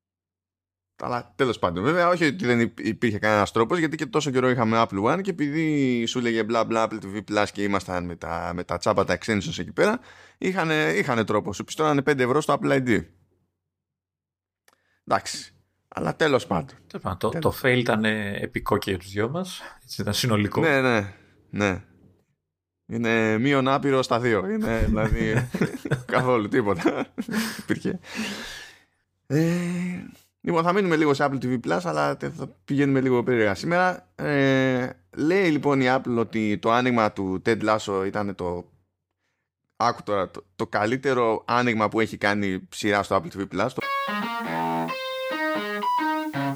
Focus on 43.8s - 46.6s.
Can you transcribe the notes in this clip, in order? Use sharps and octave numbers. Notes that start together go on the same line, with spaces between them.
C#5
G#3
A#3
E2
C5
D#4
G#3
B5
D#4
C#3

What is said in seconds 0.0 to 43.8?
Αλλά τέλος πάντων, βέβαια, όχι ότι δεν υπήρχε κανένας τρόπος, γιατί και τόσο καιρό είχαμε Apple One και επειδή σου λέγε μπλα μπλα Apple TV Plus και ήμασταν με τα, με τα τσάπα τα extensions εκεί πέρα, είχαν, είχαν τρόπο. Σου πιστώνανε 5 ευρώ στο Apple ID. Εντάξει. Αλλά τέλος πάντων. Το, το fail ήταν επικό και για τους δυο μας. Έτσι ήταν συνολικό. Ναι, ναι. ναι. Είναι μείον άπειρο στα δύο. Είναι δηλαδή καθόλου τίποτα. Υπήρχε. Ε, λοιπόν, θα μείνουμε λίγο σε Apple TV Plus, αλλά θα πηγαίνουμε λίγο περίεργα σήμερα. Ε, λέει λοιπόν η Apple ότι το άνοιγμα του Ted Lasso ήταν το. Άκου τώρα, το, το καλύτερο άνοιγμα που έχει κάνει σειρά στο Apple TV Plus, το